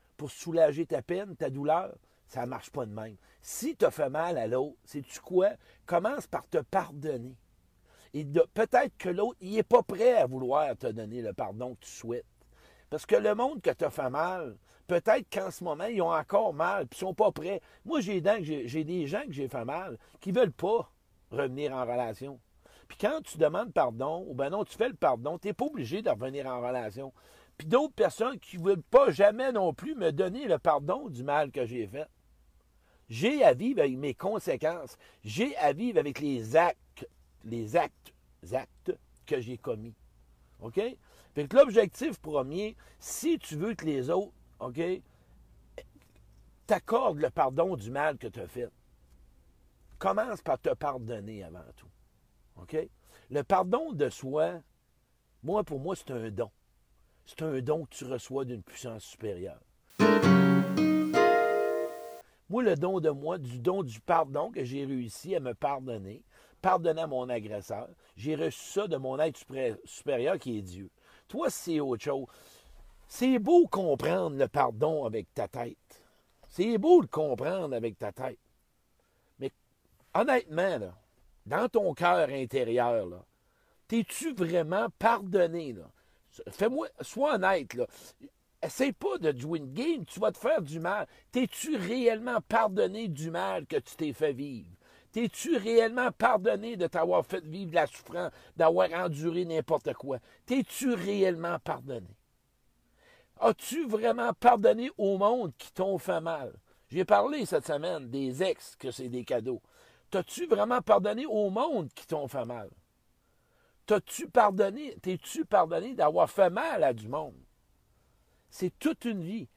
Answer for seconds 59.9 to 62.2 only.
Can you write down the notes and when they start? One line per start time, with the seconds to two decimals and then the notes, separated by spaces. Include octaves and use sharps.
59.99 G#3 A3 D4 E4 A#4
60.22 C#3 F#3 C#4 G4
60.77 D#4
61.13 F4 G#4 A#4 D#5 F5